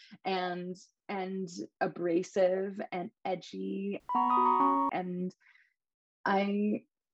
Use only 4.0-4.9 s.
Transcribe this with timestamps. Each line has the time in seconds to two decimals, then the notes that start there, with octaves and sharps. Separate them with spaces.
4.09 B5
4.15 B3 A#5 C#6
4.30 B5 D#6
4.37 F#4
4.45 A#5 C#6
4.60 C#4 A#5 C#6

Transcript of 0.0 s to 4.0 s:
and and abrasive and edgy.